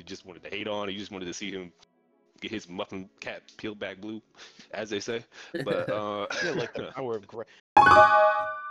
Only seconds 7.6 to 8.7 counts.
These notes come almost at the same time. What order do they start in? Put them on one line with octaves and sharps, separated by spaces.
G#5 C#6 F#6 D6 D#5